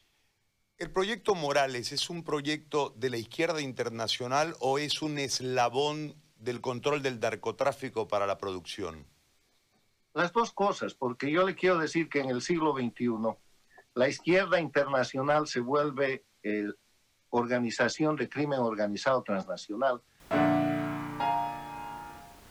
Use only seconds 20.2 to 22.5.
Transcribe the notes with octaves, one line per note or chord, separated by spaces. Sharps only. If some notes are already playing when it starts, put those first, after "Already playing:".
F2 A#2 D3 E5 F#5
F5 G#5 A#5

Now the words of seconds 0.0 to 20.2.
¿El proyecto Morales es un proyecto de la izquierda internacional o es un eslabón del control del narcotráfico para la producción? Las dos cosas, porque yo le quiero decir que en el siglo XXI la izquierda internacional se vuelve eh, organización de crimen organizado transnacional.